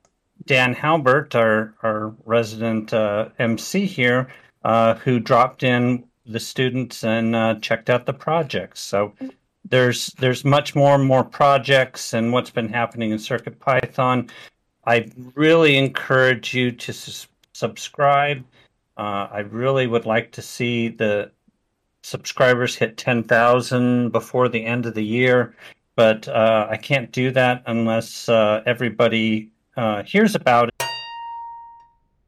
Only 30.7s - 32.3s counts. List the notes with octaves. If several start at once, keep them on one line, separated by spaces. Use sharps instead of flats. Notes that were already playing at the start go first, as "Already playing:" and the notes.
A#5